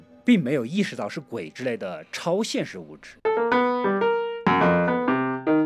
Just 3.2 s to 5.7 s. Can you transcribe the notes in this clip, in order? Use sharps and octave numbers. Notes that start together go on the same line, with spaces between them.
A4
A#3
B3
G3
A#4
F#2
F2
B3
C3
D#3